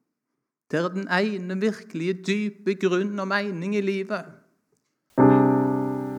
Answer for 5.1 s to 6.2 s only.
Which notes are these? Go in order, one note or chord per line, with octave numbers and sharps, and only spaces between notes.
C3 G3 D4 G#4